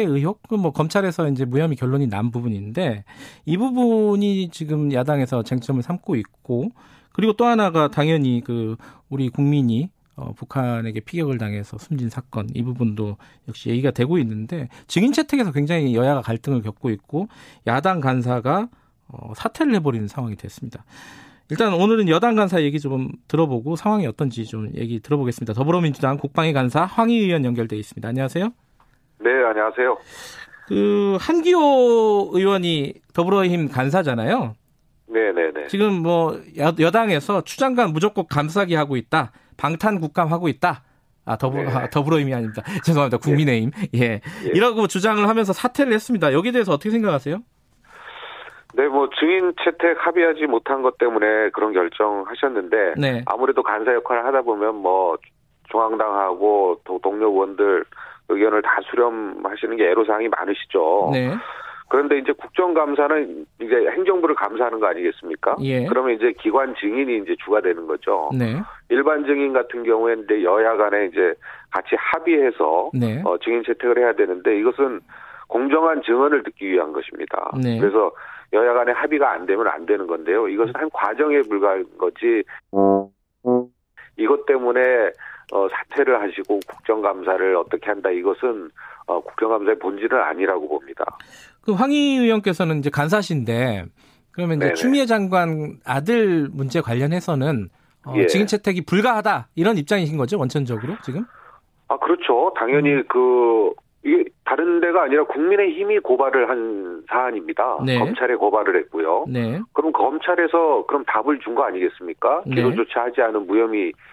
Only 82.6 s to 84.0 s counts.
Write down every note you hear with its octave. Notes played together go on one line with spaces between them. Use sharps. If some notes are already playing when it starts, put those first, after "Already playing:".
G2
B2